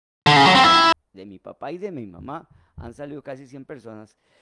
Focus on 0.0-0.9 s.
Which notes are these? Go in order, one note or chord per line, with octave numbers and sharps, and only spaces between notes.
D3
C#3
F#3
C4
E4